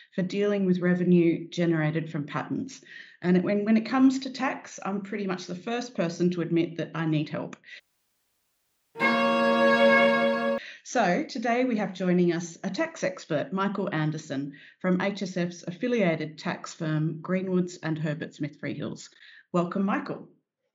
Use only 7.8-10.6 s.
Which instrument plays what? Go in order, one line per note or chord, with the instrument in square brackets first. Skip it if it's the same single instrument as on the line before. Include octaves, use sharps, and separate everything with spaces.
[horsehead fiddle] A#3 C#5